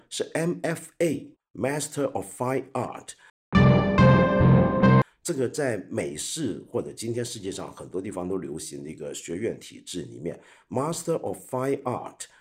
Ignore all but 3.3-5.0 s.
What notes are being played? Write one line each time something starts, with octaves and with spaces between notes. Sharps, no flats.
F2 C3 G3 D5
F2 C3 G3 C5
F2 C3 G3
C3 G3 C5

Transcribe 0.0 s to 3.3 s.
是 MFA，Master of Fine Art。